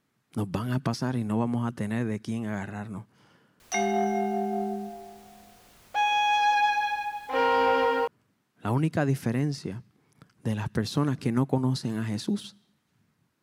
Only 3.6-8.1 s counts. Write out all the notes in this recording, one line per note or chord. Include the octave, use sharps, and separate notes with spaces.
G#3 G4 F5 F#5
G#5
C4 A#4